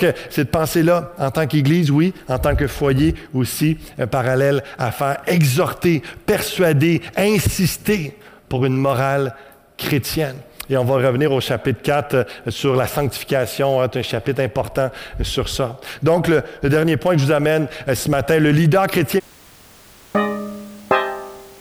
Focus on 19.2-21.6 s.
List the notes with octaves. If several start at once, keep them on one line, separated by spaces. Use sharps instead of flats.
G#3 D5 D#5
G4 C5 D#5 E5 G#5 A5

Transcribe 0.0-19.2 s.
euh, cette pensée-là, en tant qu'Église, oui, en tant que foyer aussi, un parallèle à faire, exhorter, persuader, insister pour une morale chrétienne. Et on va revenir au chapitre 4 euh, sur la sanctification, c'est un chapitre important euh, sur ça. Donc, le, dernier point que je vous amène ce matin, le leader chrétien